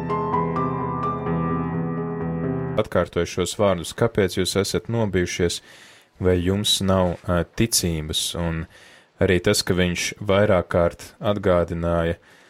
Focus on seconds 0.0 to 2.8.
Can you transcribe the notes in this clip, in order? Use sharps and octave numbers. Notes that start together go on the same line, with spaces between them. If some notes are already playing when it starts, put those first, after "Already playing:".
Already playing: E2 C3 A5
G#3 C6
E2 B5
C3 D6
E2
G#3 D6
E2
C3
E2
G#3
E2
C3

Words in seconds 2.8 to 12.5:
atkārtoja šos vārdus, kāpēc jūs esat nobijušies, vai jums nav uh, ticības, un arī tas, ka viņš vairāk kārt atgādināja,